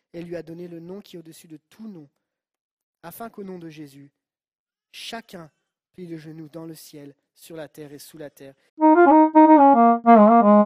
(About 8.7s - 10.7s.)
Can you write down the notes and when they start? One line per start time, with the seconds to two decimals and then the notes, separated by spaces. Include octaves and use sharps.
8.80 D#4
8.96 F4
9.06 C#4
9.11 D#4
9.35 D#4
9.47 D#4
9.59 C#4
9.75 A#3
10.07 A#3
10.18 G#3
10.30 A#3
10.43 G#3